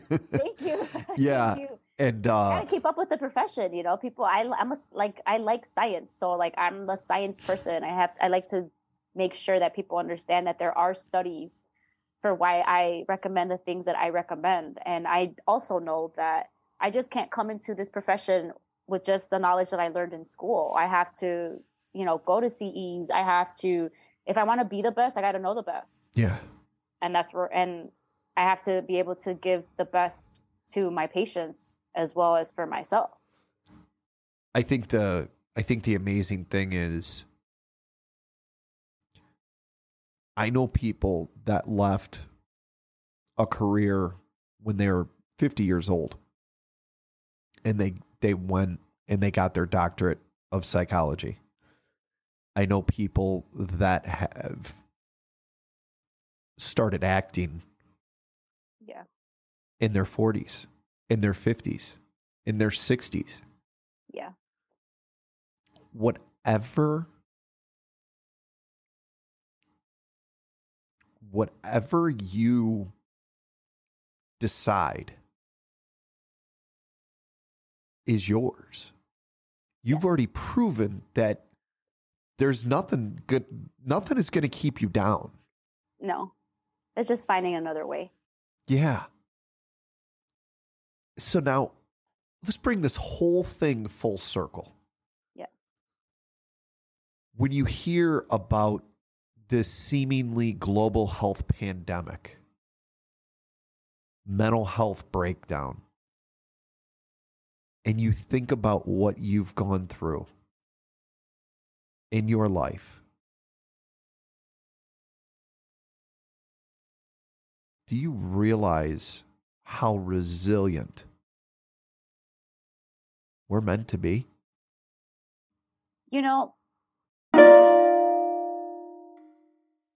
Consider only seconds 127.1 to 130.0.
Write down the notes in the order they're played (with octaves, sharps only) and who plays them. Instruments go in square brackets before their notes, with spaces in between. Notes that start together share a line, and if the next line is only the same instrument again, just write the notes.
[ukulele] D#4 F4 D5